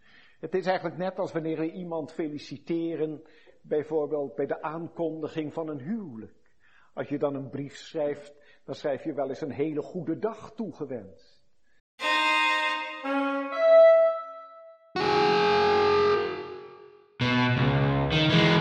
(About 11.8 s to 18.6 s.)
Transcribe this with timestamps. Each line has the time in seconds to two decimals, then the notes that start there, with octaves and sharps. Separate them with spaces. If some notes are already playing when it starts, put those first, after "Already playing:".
11.99 D#4 C5
13.04 C#4
13.52 E5
14.96 F#4 G#4
17.21 B2
17.57 C#2
18.12 D#3
18.30 E3 G#3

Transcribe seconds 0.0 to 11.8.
Het is eigenlijk net als wanneer we iemand feliciteren, bijvoorbeeld bij de aankondiging van een huwelijk. Als je dan een brief schrijft, dan schrijf je wel eens een hele goede dag toegewenst.